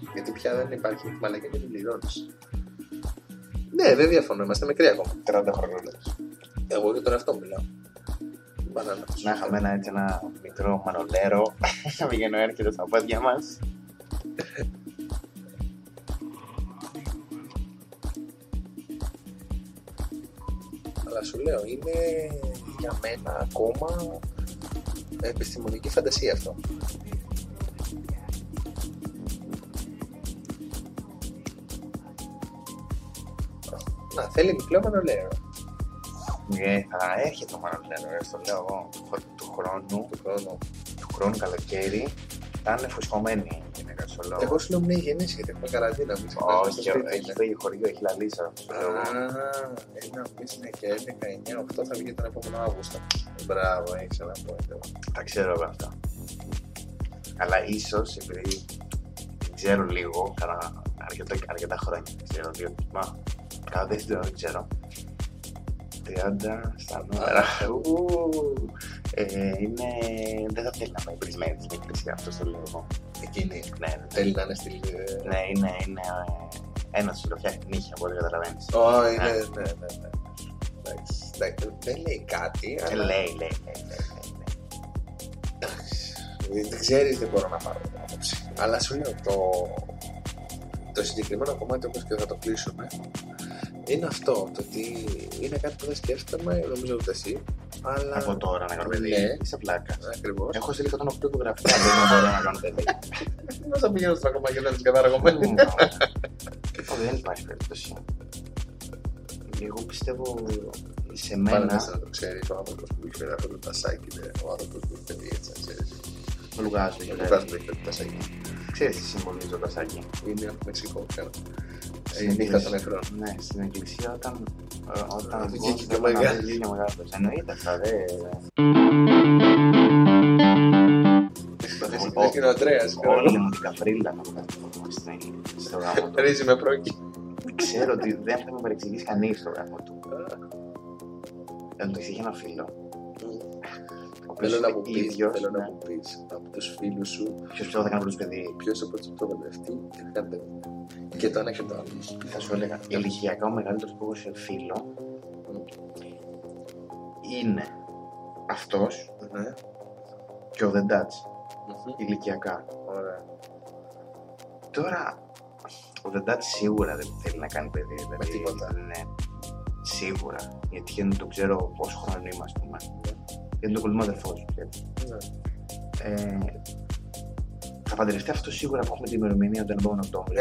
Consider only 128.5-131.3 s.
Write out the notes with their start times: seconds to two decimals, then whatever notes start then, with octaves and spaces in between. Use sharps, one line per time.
128.58 D3
128.75 A3 C4 E4
128.91 D3
129.07 A3 C4 E4
129.24 D3
129.40 A3 C4 E4
129.57 D3
129.73 A3 C4 E4
129.89 D3
130.06 G3 D4
130.22 D3
130.39 G3 D4
130.56 D3
130.72 G3 D4
130.88 D3
131.04 G3 D4